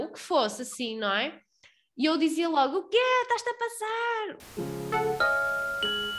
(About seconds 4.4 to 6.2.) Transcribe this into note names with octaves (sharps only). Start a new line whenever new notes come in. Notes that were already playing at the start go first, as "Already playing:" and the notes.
C#3 F3 G#3
A4 F#5
C#5 D#5 E5 G#5 F6
G#3 G#6 F#7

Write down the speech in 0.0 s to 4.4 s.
o que fosse assim, não é? E eu dizia logo, o quê? Estás-te a passar?